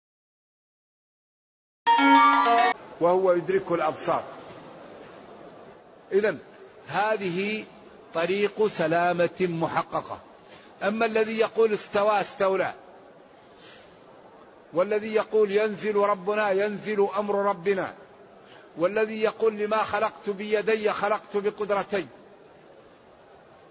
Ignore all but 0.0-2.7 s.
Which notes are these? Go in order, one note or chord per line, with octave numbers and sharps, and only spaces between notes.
A#4
C#4
D6
B5
A#3
F#4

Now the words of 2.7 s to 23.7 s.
وهو يدركه الأبصار. اذا هذه طريق سلامة محققة. أما الذي يقول استوى استولى والذي يقول ينزل ربنا ينزل أمر ربنا والذي يقول لما خلقت بيدي خلقت بقدرتي.